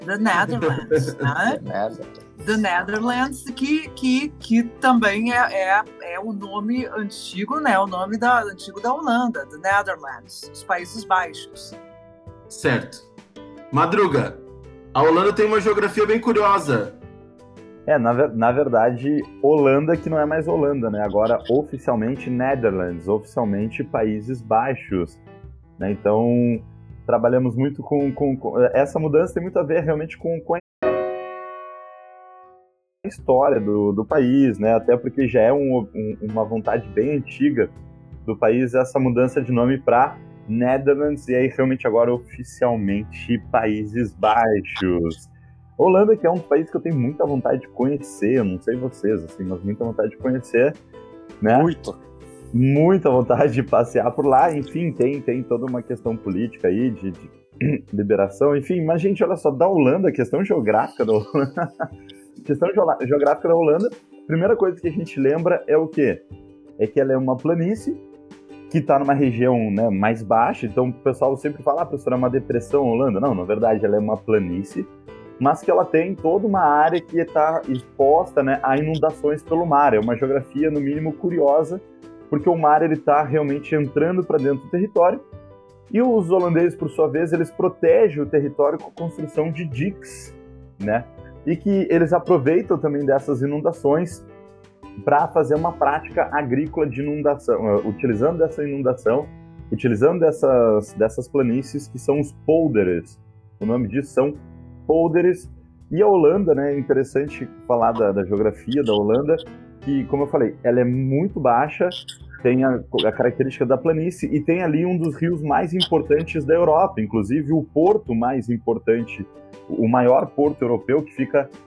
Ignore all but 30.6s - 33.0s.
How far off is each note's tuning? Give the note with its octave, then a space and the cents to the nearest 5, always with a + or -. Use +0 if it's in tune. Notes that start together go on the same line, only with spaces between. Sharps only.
F#4 +0 C5 +10 D#5 +0